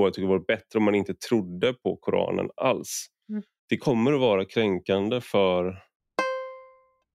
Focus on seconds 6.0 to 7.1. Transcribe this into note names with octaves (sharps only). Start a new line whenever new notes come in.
C5